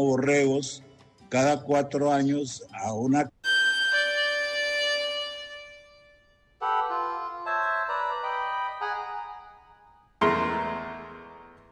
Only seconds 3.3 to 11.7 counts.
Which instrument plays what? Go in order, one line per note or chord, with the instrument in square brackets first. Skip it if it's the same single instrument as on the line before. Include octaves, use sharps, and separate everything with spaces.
[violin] G6
D5
[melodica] G4 A4 B4 F#5
F4
C5 C#5 E5 A5
B4 D5 A#5
D#5 G5 B5
G#4 F#5 G#5 A#5
[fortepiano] E2 G#3 A3 A#4 A#5 C6